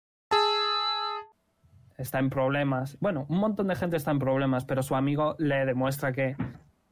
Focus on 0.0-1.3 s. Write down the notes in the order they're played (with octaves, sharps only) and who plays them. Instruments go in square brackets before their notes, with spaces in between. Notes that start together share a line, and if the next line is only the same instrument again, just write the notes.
[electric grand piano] G#4 A5 [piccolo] E6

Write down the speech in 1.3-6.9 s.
está en problemas. Bueno, un montón de gente está en problemas, pero su amigo le demuestra que